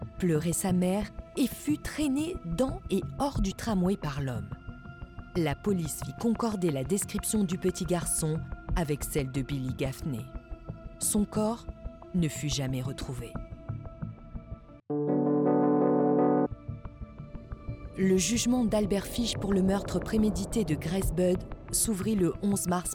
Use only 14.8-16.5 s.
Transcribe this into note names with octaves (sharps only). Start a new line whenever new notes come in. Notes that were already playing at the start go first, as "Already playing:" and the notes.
D3
F#3 B3 D4
D3
F#3 B3 D4
D3
F#3 B3 D4
D3
F#3 B3 D4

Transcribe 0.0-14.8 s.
pleurait sa mère et fut traîné dans et hors du tramway par l'homme. La police fit concorder la description du petit garçon avec celle de Billy Gaffney. Son corps ne fut jamais retrouvé.